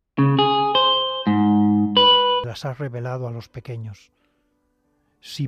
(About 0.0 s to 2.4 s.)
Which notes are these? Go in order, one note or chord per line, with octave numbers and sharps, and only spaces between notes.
C#3
G#4
C5
G#2
B4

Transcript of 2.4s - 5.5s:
las has revelado a los pequeños. Sí,